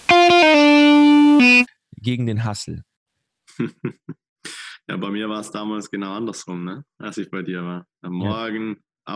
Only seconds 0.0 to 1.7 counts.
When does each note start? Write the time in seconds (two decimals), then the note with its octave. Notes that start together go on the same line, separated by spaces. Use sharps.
0.11 F4
0.30 F4
0.42 D#4
0.54 D4
1.39 B3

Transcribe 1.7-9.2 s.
gegen den Hustle. ja, bei mir war es damals genau andersrum, ne? als ich bei dir war. Am Morgen ja.